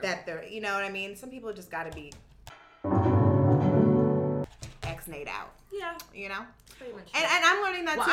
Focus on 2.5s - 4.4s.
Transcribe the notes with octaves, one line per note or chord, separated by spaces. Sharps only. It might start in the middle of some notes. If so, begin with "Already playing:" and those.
G2
F#2 A2
G2 B2
A2 C#3
B2 D3
D3 F#3
B3
F#3 A3